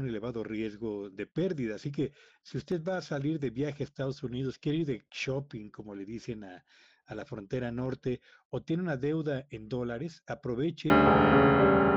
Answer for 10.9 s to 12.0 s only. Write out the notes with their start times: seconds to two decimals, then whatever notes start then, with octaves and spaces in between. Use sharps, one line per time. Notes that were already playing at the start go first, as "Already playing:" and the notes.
Already playing: D2 C#3 G3
11.06 E1
11.32 C#3
11.60 G3